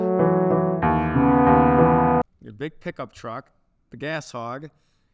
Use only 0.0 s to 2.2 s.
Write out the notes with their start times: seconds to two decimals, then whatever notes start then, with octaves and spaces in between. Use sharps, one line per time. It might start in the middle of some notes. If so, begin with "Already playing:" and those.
Already playing: F#3 A3
0.19 E3
0.50 E3
0.82 D#2
1.15 C#3 B3
1.46 D#2
1.78 E3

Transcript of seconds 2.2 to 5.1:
your big pickup truck, the gas hog,